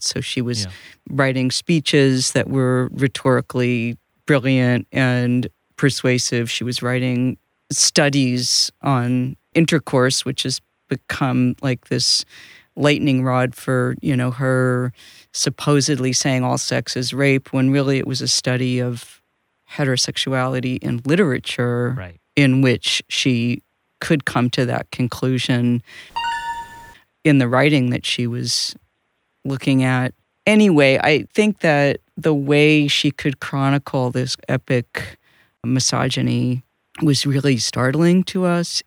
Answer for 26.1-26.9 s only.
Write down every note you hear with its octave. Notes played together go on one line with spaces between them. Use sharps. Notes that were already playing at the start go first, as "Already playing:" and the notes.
A#5
F#6
A6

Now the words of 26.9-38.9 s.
in the writing that she was looking at. Anyway, I think that the way she could chronicle this epic misogyny was really startling to us.